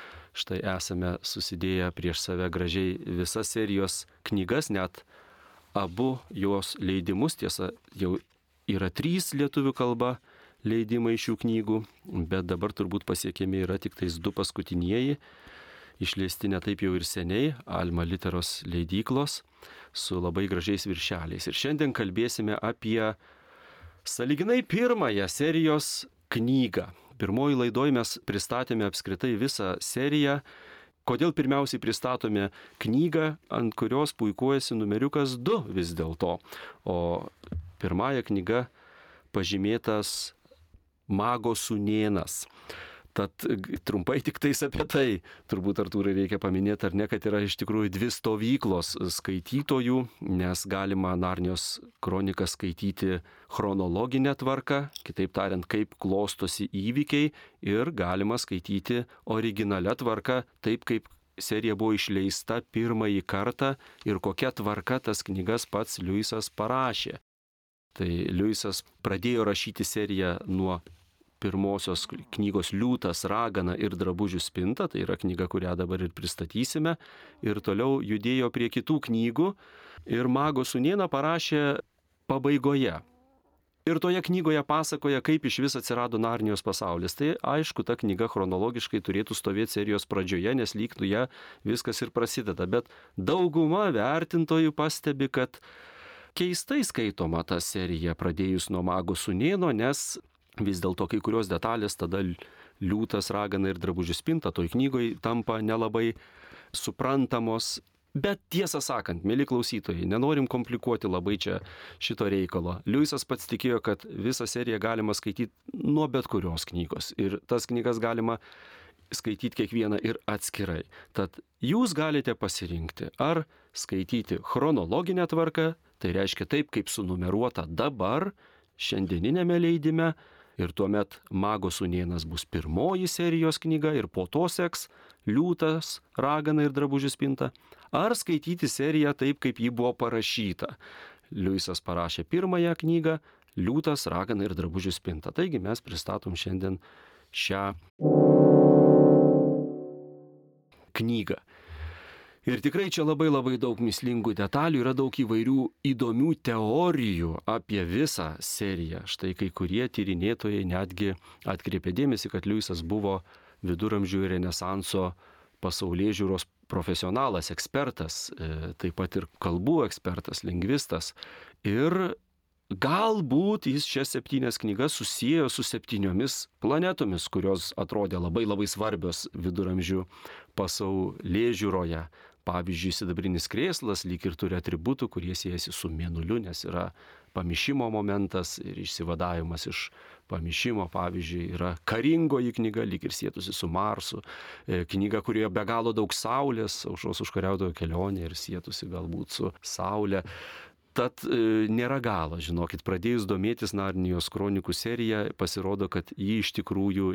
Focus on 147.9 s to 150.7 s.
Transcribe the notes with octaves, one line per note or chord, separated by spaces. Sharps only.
D3 D#3 F#3 C4 F#4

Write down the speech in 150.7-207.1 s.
knygą. Ir tikrai čia labai labai daug mislingų detalių, yra daug įvairių įdomių teorijų apie visą seriją. Štai kai kurie tyrinėtojai netgi atkreipė dėmesį, kad Liujisas buvo viduramžių ir renesanso pasaulyje žiūros profesionalas, ekspertas, e, taip pat ir kalbų ekspertas, lingvistas. Ir Galbūt jis šias septynias knygas susijęjo su septyniomis planetomis, kurios atrodė labai labai svarbios viduramžių pasaulyje žiūroje. Pavyzdžiui, sidabrinis krėslas lyg ir turi atributų, kurie siejasi su mėnuliu, nes yra pamišimo momentas ir išsivadavimas iš pamišimo, pavyzdžiui, yra karingoji knyga, lyg ir sėtusi su Marsu, e, knyga, kurioje be galo daug saulės, aušros užkariautojo kelionė ir sėtusi galbūt su saulė. Tad e, nėra galo, žinokit, pradėjus domėtis Narnijos kronikų serija, pasirodo, kad ji iš tikrųjų